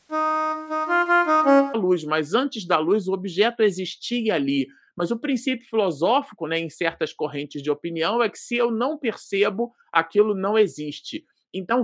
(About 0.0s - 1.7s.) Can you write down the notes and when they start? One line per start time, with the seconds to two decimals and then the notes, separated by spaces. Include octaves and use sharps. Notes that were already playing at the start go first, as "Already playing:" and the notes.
0.12 D#4
0.70 D#4
0.88 F4
1.08 F4
1.27 D#4
1.45 C#4